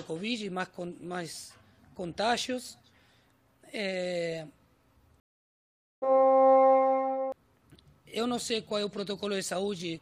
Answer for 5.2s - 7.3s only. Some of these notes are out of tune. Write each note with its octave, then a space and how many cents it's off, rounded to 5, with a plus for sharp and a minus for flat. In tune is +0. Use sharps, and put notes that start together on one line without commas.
C4 +25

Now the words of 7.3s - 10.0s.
eu não sei qual é o protocolo de saúde